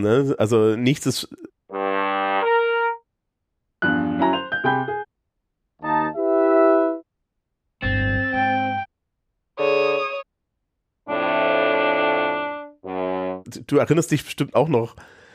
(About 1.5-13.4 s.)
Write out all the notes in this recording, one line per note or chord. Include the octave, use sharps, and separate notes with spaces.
G2
A#4
E2 G2 F3 F#6
F#3 C#4 E4 A#5
C5 F7
G6
C3 G#4 G5 B5 G6
G#4
D#2 D#4 A5
E4 G4 B4 E5
D1 G1 C4 A6
G#2 G5
D3 G#4 C#5 D#6
F2 A2 D4
F#2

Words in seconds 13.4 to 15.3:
du erinnerst dich bestimmt auch noch,